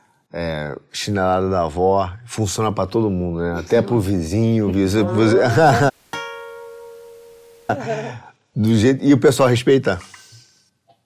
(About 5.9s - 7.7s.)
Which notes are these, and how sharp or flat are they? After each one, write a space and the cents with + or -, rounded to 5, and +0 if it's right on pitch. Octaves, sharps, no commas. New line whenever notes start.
A#4 +0 C#5 -5